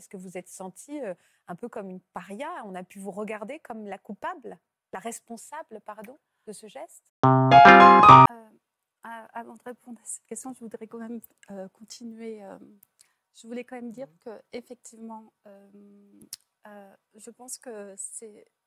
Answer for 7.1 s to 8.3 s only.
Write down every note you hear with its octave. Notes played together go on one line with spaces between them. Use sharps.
C3
F5 G#5
G3 C4 F4
G#5 C6
D#6
C3 A#5 D6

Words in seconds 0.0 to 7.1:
Est-ce que vous êtes senti euh, un peu comme une paria? On a pu vous regarder comme la coupable, la responsable, pardon, de ce geste?